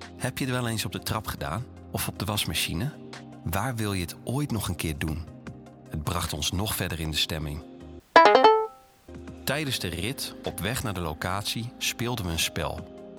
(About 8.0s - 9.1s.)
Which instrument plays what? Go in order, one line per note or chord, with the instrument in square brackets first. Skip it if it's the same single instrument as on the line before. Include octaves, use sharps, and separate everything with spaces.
[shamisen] E4
G#3
C4
A4